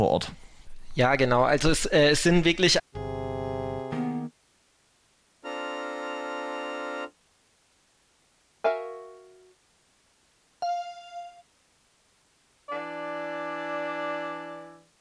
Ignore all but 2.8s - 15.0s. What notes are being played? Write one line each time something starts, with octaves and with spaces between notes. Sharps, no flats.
G1 C3 G#4
D#3 A#3 B3
C4 D4 F4 A4 A#5 F6
F#4 A#4 E5 F5 G#5
F5
E3 D4 D5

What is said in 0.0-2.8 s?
vor Ort. Ja, genau. Also es, äh, es sind wirklich